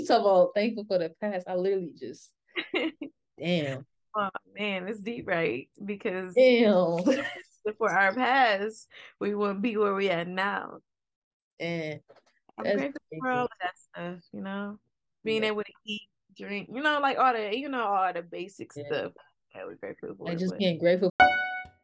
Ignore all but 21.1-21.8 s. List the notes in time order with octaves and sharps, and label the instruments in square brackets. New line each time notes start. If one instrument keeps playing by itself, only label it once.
[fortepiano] F#5